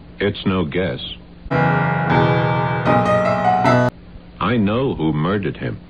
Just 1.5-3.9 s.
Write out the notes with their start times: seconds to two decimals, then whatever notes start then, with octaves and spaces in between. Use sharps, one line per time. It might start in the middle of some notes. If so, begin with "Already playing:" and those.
Already playing: F#1 E2 C#3 E3 E5
2.07 F#1 E2 B2
2.86 B1 A#2 D#5
3.05 D#5
3.25 E5
3.44 F#5
3.64 B2 E5